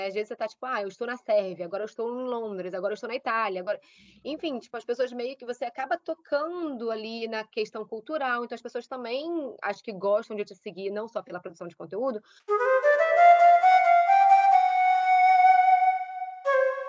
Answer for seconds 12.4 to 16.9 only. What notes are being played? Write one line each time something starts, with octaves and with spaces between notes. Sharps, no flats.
G#4
B4
C5
D5
E5
F5
F5
F#5
F5
G5
G5
F#5
C#5
C5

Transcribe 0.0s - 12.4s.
Às vezes você tá tipo, ah, eu estou na Sérvia, agora eu estou em Londres, agora eu estou na Itália, agora. Enfim, tipo, as pessoas meio que você acaba tocando ali na questão cultural, então as pessoas também acho que gostam de te seguir, não só pela produção de conteúdo,